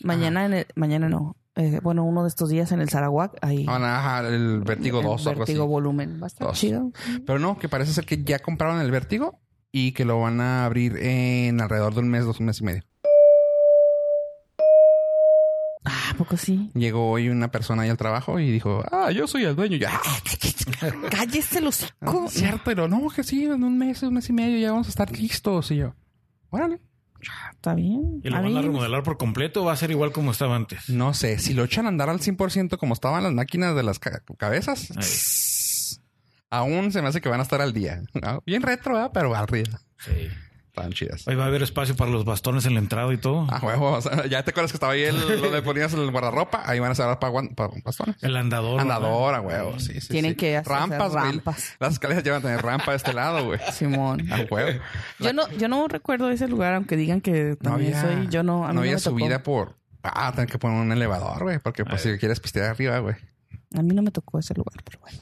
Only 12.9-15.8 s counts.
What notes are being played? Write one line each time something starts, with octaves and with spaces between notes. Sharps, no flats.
D5
D#5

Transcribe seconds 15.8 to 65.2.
Ah, ¿a poco sí? Llegó hoy una persona ahí al trabajo y dijo, ah, yo soy el dueño. Ya, Cállese los hocico. cierto, pero no, que sí, en un mes, un mes y medio ya vamos a estar listos. Y yo, órale. Está bien. ¿Y lo A van a remodelar por completo o va a ser igual como estaba antes? No sé, si lo echan a andar al 100% como estaban las máquinas de las ca- cabezas, Ahí. aún se me hace que van a estar al día. Ah, Bien retro, ¿verdad? pero al día. Sí. Estaban chidas. Ahí va a haber espacio para los bastones en la entrada y todo. Ah, huevo. o sea, ya te acuerdas que estaba ahí el, donde ponías el guardarropa. Ahí van a ser para, guan- para bastones. El andador. Andadora, huevo. Sí, sí. Tienen sí. que hacer rampas, rampas. Las escaleras llevan a tener rampa de este lado, güey. Simón. A huevo. Yo no, yo no recuerdo ese lugar, aunque digan que No también había, soy, yo no, a mí no no, había tocó. subida por. Ah, tener que poner un elevador, güey. Porque pues si quieres pistear arriba, güey. A mí no me tocó ese lugar, pero bueno.